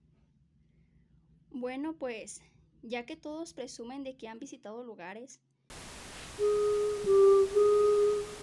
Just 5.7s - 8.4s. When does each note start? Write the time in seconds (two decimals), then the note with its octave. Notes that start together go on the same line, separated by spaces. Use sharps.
6.39 G#4
7.05 G4
7.54 G#4